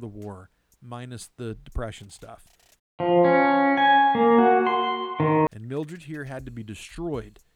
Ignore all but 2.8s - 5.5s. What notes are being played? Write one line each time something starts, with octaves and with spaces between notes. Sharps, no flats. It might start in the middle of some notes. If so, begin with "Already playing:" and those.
F3
C#4
G#5
A#3
F#4
C6
D#3